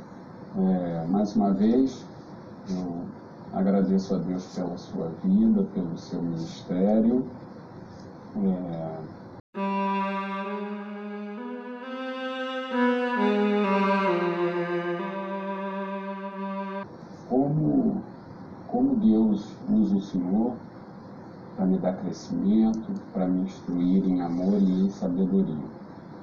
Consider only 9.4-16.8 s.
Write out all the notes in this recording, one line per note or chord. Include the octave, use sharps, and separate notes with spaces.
G3
G#3
B3
C4
B3
G#3
G3
F3
G3
G3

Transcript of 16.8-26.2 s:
como, como Deus usa o Senhor para me dar crescimento, para me instruir em amor e em sabedoria.